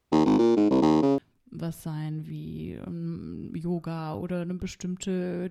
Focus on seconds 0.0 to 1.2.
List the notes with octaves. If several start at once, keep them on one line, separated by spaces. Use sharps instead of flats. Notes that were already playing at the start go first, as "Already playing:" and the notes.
D#2
G#1
A#2
G#2
C2
D#2
C#3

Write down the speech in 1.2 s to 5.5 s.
was sein wie ähm, Yoga oder eine bestimmte